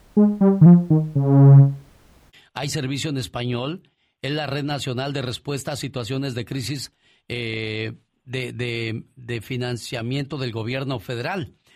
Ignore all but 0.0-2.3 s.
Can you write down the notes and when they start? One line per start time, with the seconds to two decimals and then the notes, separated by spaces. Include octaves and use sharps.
0.17 G#3
0.41 G3
0.61 D#3
0.66 F3
0.90 D#3
1.16 C#3